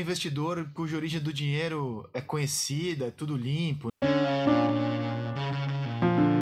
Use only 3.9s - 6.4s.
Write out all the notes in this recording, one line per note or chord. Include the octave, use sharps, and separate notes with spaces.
D3 C#4
C#3
A#2 D4
A#2
C#3
C#3
C#3
A#2
F3
D3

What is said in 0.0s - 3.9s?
investidor cuja origem do dinheiro é conhecida, é tudo limpo,